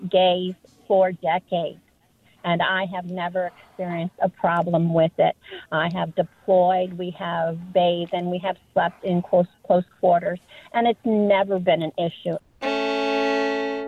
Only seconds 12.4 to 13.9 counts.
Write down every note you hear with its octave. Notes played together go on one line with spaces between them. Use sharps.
A3 C#4